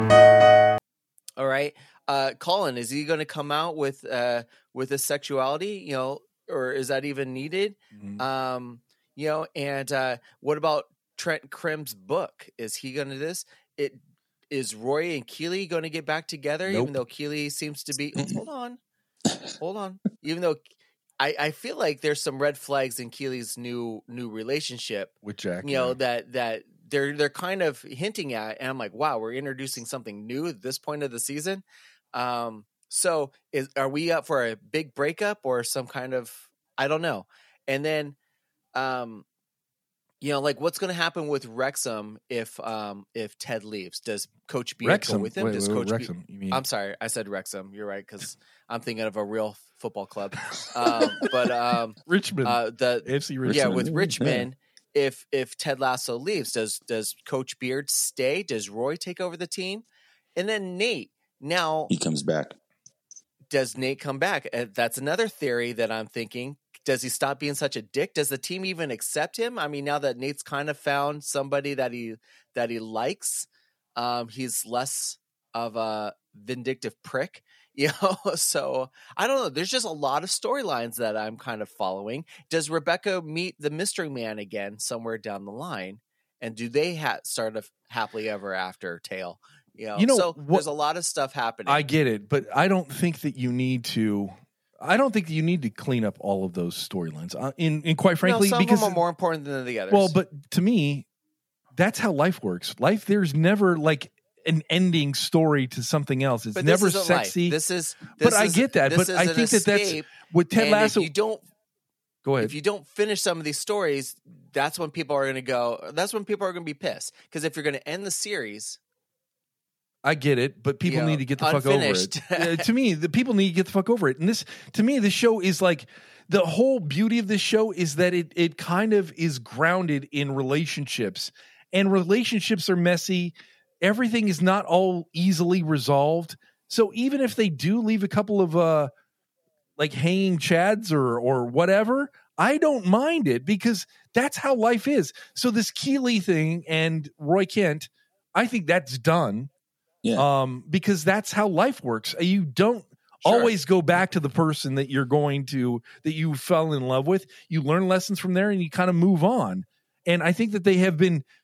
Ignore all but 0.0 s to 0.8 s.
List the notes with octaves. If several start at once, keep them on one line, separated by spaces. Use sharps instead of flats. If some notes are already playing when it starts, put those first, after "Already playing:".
Already playing: A2 A3
D#5 F#5
D#5 F#5